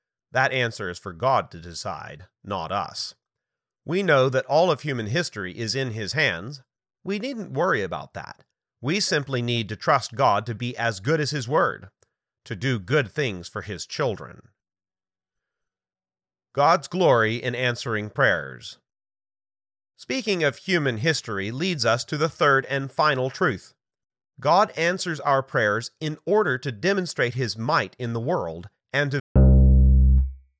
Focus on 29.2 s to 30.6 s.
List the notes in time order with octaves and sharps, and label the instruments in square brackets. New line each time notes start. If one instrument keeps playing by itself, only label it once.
[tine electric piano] C2